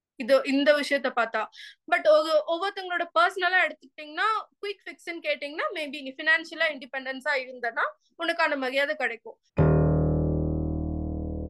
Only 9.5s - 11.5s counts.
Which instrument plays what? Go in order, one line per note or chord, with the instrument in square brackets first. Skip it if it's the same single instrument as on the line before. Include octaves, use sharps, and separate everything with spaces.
[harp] D#1 D#7